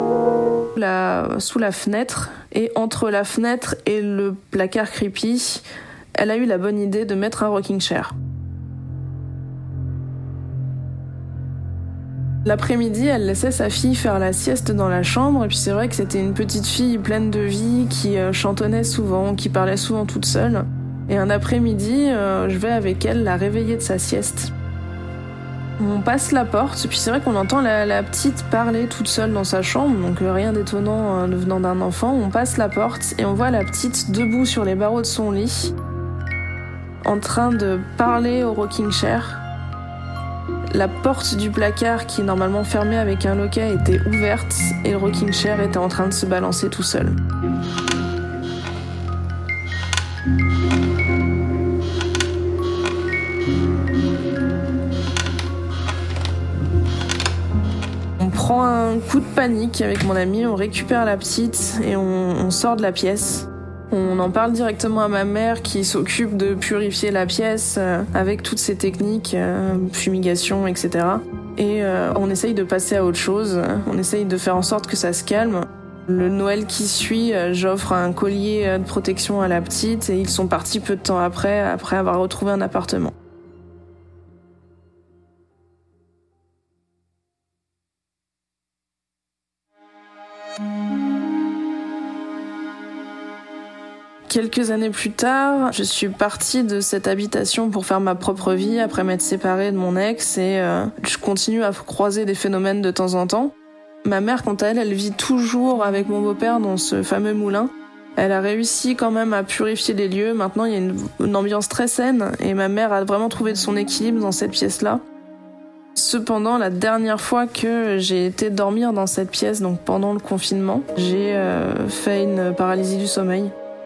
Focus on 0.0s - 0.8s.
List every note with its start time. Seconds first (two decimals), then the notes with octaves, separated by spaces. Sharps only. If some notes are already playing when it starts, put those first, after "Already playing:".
Already playing: D#3 A#3 F4 F#4 G#4
0.10 B4
0.25 B4
0.46 A#4